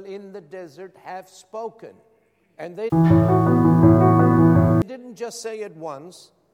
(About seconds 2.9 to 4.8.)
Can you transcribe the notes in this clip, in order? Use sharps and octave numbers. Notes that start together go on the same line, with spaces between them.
E3
A2
F#4
B3
E3
A2
F#4
B3
E3
A2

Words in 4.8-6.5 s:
didn't just say it once,